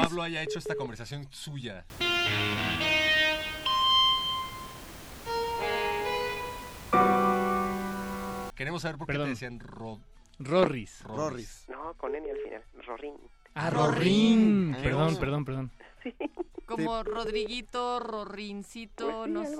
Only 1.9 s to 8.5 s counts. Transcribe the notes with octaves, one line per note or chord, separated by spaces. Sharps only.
F4
G#2
E2
D#4
C6
A#4
G#3 A#3
B4
G3 F#4 B4 D6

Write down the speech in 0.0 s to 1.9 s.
Pablo haya hecho esta conversación suya.